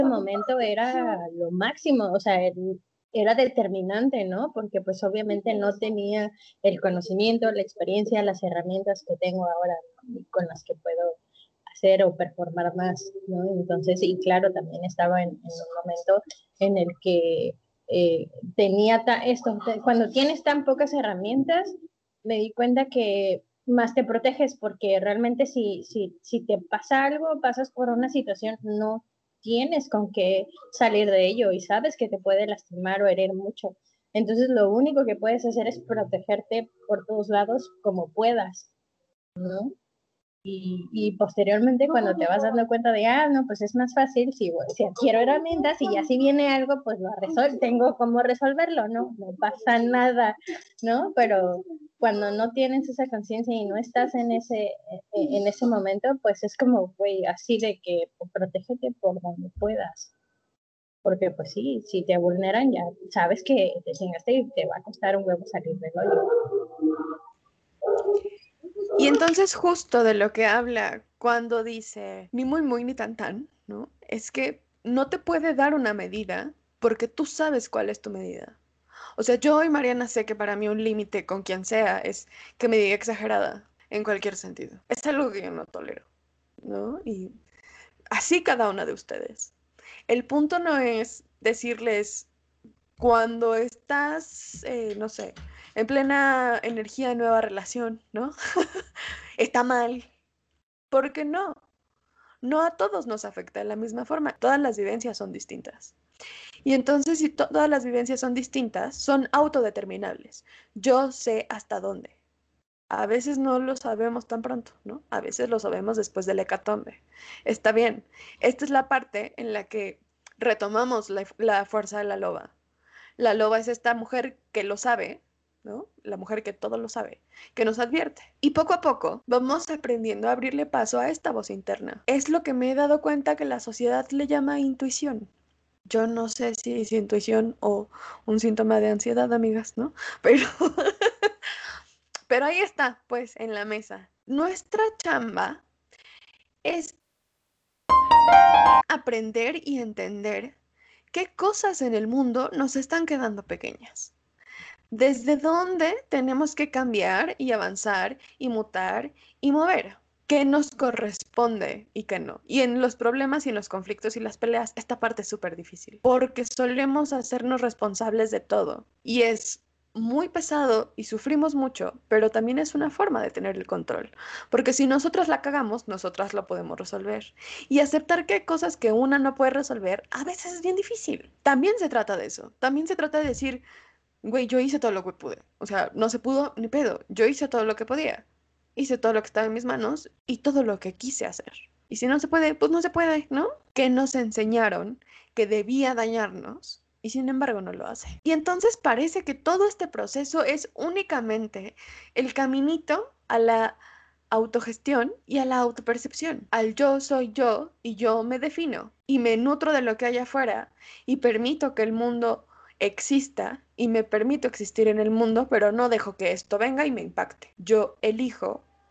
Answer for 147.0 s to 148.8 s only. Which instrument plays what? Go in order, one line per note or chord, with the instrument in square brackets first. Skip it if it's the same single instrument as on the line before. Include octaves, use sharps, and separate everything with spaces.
[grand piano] C6
A#5
F5
G5
G#5
C6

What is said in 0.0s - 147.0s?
momento era lo máximo, o sea, era determinante, ¿no? Porque pues obviamente no tenía el conocimiento, la experiencia, las herramientas que tengo ahora con las que puedo hacer o performar más, ¿no? Entonces, y claro, también estaba en, un momento en el que eh, tenía esto, cuando tienes tan pocas herramientas, me di cuenta que más te proteges porque realmente si, si, si te pasa algo, pasas por una situación, no tienes con qué salir de ello y sabes que te puede lastimar o herir mucho. Entonces lo único que puedes hacer es protegerte por todos lados como puedas, ¿no? Y, posteriormente cuando te vas dando cuenta de, ah, no, pues es más fácil, si, si adquiero herramientas y ya si viene algo, pues lo resuelvo, tengo cómo resolverlo, ¿no? No pasa nada, ¿no? Pero cuando no tienes esa conciencia y no estás en ese, e, e, en ese momento, pues es como, güey, así de que protégete por donde puedas. Porque pues sí, si te vulneran ya sabes que te chingaste y te va a costar un huevo salir del hoyo. Y entonces justo de lo que habla cuando dice ni muy muy ni tan tan, ¿no? Es que no te puede dar una medida porque tú sabes cuál es tu medida. O sea, yo y Mariana sé que para mí un límite con quien sea es que me diga exagerada en cualquier sentido. Es algo que yo no tolero, ¿no? Y así cada una de ustedes. El punto no es decirles cuando estás, eh, no sé, en plena energía de nueva relación, ¿no? Está mal. ¿Por qué no? No a todos nos afecta de la misma forma. Todas las vivencias son distintas. Y entonces, si todas las vivencias son distintas, son autodeterminables. Yo sé hasta dónde. A veces no lo sabemos tan pronto, ¿no? A veces lo sabemos después del hecatombe. Está bien. Esta es la parte en la que retomamos la, la fuerza de la loba. La loba es esta mujer que lo sabe, la mujer que todo lo sabe, que nos advierte. Y poco a poco vamos aprendiendo a abrirle paso a esta voz interna. Es lo que me he dado cuenta que la sociedad le llama intuición. Yo no sé si es intuición o un síntoma de ansiedad, amigas, ¿no? Pero, pero ahí está, pues, en la mesa. Nuestra chamba es